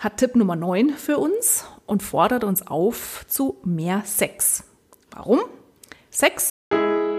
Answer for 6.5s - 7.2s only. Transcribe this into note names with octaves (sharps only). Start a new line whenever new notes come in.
G#3 E4 G#4